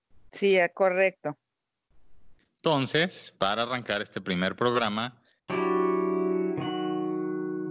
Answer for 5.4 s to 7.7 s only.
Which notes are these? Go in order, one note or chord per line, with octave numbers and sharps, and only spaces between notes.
F#3 D4 E4 F#4 G4
D#3 F#3 F#5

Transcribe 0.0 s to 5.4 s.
Sí, correcto. Entonces, para arrancar este primer programa,